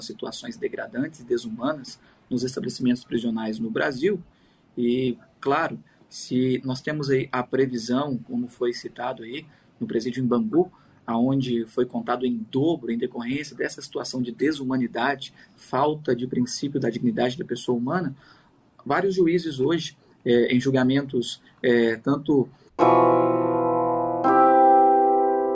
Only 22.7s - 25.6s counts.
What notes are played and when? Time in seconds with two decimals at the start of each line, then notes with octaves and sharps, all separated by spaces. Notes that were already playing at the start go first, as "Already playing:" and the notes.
22.79 B2 E3 F3 C#6
24.24 C4 E4 G4